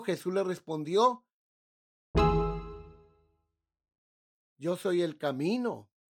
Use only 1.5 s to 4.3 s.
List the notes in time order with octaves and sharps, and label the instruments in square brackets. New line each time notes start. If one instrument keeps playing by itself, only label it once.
[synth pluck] G1 D#2 E3 G#4 C6 E6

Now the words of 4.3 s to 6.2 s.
yo soy el camino.